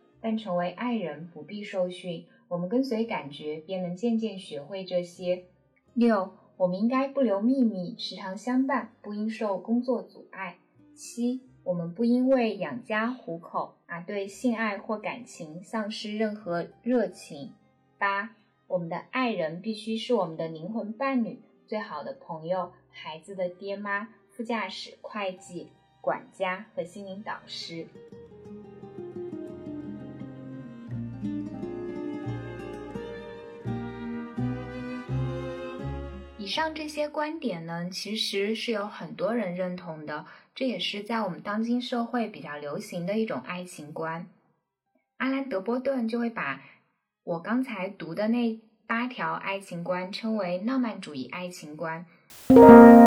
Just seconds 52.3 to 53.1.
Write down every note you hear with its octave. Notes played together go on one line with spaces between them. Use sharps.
C4
A#4
D#5
A#3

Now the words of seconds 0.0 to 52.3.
但成为爱人不必受训，我们跟随感觉便能渐渐学会这些。六，我们应该不留秘密，时常相伴，不应受工作阻碍。七。我们不因为养家糊口而对性爱或感情丧失任何热情。八，我们的爱人必须是我们的灵魂伴侣、最好的朋友、孩子的爹妈、副驾驶、会计、管家和心灵导师。以上这些观点呢，其实是有很多人认同的，这也是在我们当今社会比较流行的一种爱情观。阿兰·德波顿就会把我刚才读的那八条爱情观称为浪漫主义爱情观。